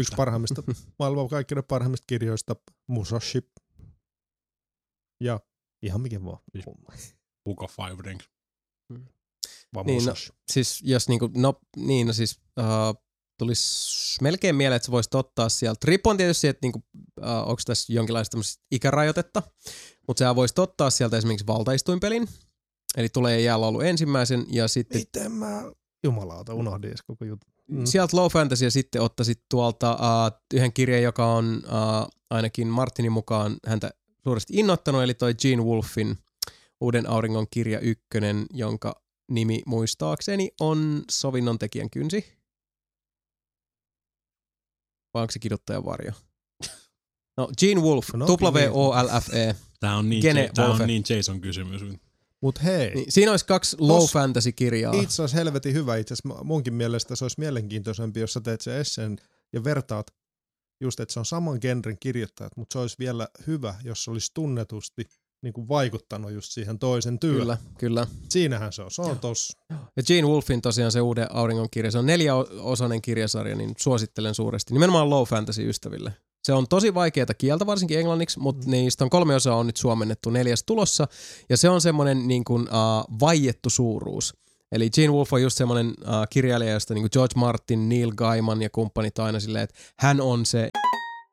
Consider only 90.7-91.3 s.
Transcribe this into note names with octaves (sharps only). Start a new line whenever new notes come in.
G#5
B5
A#5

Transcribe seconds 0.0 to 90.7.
Yksi parhaimmista, maailman kaikkien parhaimmista kirjoista, Musashi. Ja ihan mikä vaan. Siis- Book of Five Rings. Vaan Niin, no, siis jos niinku, no niin, no siis uh, tulisi melkein mieleen, että sä voisit ottaa sieltä. Riippuen tietysti, että niinku, uh, onko tässä jonkinlaista ikärajoitetta, mutta sä voisit ottaa sieltä esimerkiksi valtaistuinpelin, eli tulee jäällä ollut ensimmäisen, ja sitten Miten mä, jumalauta, unohdin edes koko juttu. Mm. sieltä low fantasy ja sitten ottaisit tuolta uh, yhden kirjan, joka on uh, ainakin Martinin mukaan häntä suuresti innoittanut, eli toi Gene Wolfin Uuden auringon kirja ykkönen, jonka nimi muistaakseni on Sovinnon tekijän kynsi. Vai onko se kiduttajan varjo? No, Gene Wolf, No, W-O-L-F-E. Tää on niin, Gene Wolfe. on niin Jason kysymys. Mut hei, Niin, siinä olisi kaksi low Tos- fantasy kirjaa. itse olisi helvetin hyvä. Itse asiassa munkin mielestä se olisi mielenkiintoisempi, jos sä teet sen esseen ja vertaat just, että se on saman genren kirjoittajat, mutta se olisi vielä hyvä, jos se olisi tunnetusti niin kuin vaikuttanut just siihen toisen työhön. Kyllä, kyllä. Siinähän se on. Se on tossa. Ja Gene Wolfin tosiaan se uuden auringon kirja, se on neljäosainen kirjasarja, niin suosittelen suuresti. Nimenomaan low fantasy ystäville. Se on tosi vaikeaa kieltä, varsinkin englanniksi, mutta Mm. niistä on kolme osaa on nyt suomennettu neljäs tulossa. Ja se on semmoinen niin kuin, uh, vaiettu suuruus. Eli Gene Wolfe on just semmoinen uh, kirjailija, josta niin George Martin, Neil Gaiman ja kumppanit aina silleen, että hän on se